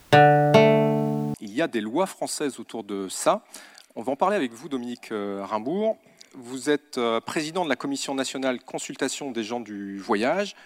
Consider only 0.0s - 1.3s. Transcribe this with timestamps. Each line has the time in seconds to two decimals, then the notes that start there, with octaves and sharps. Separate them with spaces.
0.13 D3
0.54 A3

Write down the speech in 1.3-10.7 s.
Il y a des lois françaises autour de ça. On va en parler avec vous, Dominique euh, Rimbourg. Vous êtes euh, président de la Commission nationale consultation des gens du voyage.